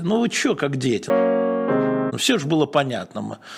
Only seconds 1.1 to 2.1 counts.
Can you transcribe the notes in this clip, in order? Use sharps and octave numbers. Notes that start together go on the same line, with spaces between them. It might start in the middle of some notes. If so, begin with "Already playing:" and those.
Already playing: F#3 A#3 C#4
C3 D#3 G#3 C4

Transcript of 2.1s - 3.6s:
Ну все же было понятно.